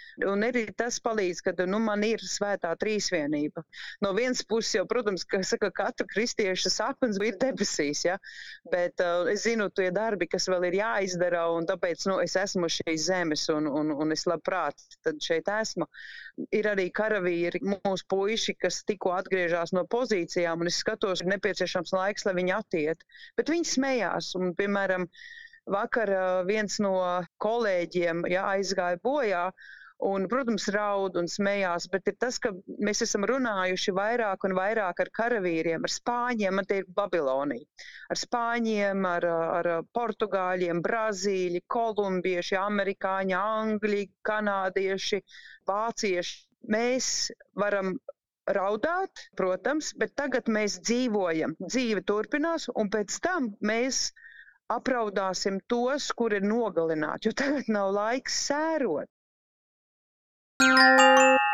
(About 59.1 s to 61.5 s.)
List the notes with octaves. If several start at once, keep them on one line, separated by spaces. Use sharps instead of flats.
C4 F6 G6 D#7
A6 A#6
G#5 D#6 F7
C#6 E7